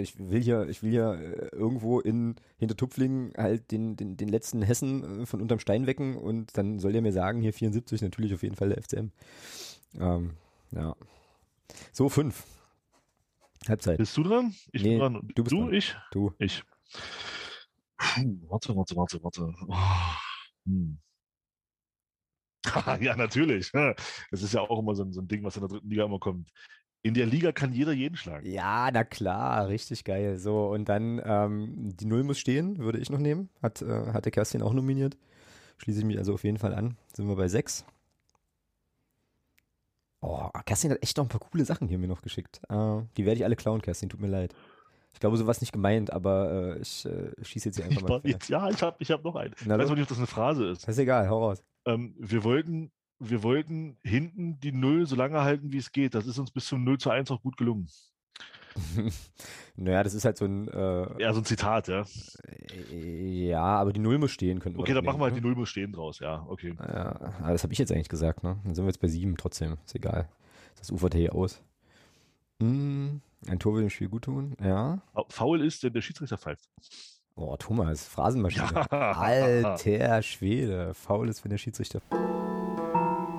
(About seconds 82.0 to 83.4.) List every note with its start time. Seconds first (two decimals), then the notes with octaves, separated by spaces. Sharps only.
82.11 E3 F#3 A3 D4 F4 A#4 A5
82.77 E3
82.94 F3 F#3 A#5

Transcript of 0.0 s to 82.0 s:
ich will hier, ich will hier äh, irgendwo in Hintertupflingen halt den, den, den letzten Hessen äh, von unterm Stein wecken und dann soll der mir sagen, hier 74, natürlich auf jeden Fall der FCM. Ähm, ja. So, fünf. Halbzeit. Bist du dran? Ich Nee, bin dran. du bist du dran. ich? Du. Ich. Warte, warte, warte, warte. Oh, hm. ja, natürlich. Das ist ja auch immer so ein, so ein Ding, was in der dritten Liga immer kommt. In der Liga kann jeder jeden schlagen. Ja, na klar, richtig geil. So, und dann ähm, die Null muss stehen, würde ich noch nehmen. Hat, äh, hatte Kerstin auch nominiert. Schließe ich mich also auf jeden Fall an. Sind wir bei sechs. Oh, Kerstin hat echt noch ein paar coole Sachen hier mir noch geschickt. Äh, die werde ich alle klauen, Kerstin, tut mir leid. Ich glaube, sowas nicht gemeint, aber äh, ich äh, schieße jetzt hier einfach Ich mal. jetzt, ja, ich habe ich hab noch einen. Na ich weiß noch nicht, ob das eine Phrase ist. Das ist egal, hau raus. Ähm, wir wollten, wir wollten hinten die Null so lange halten, wie es geht. Das ist uns bis zum 0 zu 1 auch gut gelungen. naja, das ist halt so ein äh, Ja, so ein Zitat, ja. äh, ja, aber die Null muss stehen, könnten Okay, dann machen wir halt die ne? Null muss stehen draus, ja, okay. Ja, aber das habe ich jetzt eigentlich gesagt, ne? Dann sind wir jetzt bei sieben trotzdem. Ist egal. Das ufert hier aus. Hm, ein Tor will dem Spiel gut tun. Ja. Faul ist, denn der Schiedsrichter pfeift. Oh, Thomas, Phrasenmaschine. Ja. Alter Schwede. Faul ist, wenn der Schiedsrichter